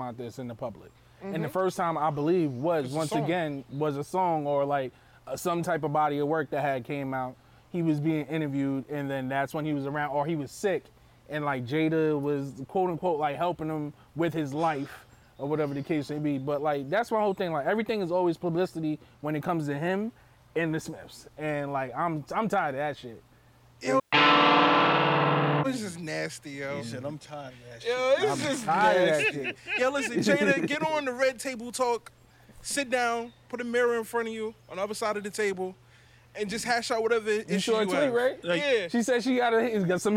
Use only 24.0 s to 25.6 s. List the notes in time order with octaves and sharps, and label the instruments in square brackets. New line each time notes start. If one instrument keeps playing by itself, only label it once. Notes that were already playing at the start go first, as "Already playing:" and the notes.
[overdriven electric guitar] D3 E3